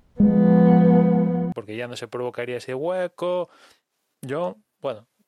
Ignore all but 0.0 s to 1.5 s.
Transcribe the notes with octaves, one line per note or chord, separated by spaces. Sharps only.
F3 G#3 B3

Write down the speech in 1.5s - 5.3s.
Porque ya no se provocaría ese hueco. Yo, bueno,